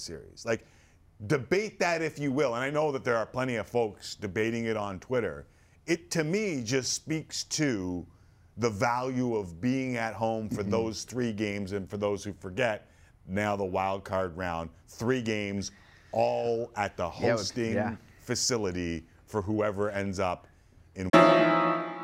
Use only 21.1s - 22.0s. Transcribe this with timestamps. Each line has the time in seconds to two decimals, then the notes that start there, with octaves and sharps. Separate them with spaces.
21.13 E3 F3 D#4 E4 C#5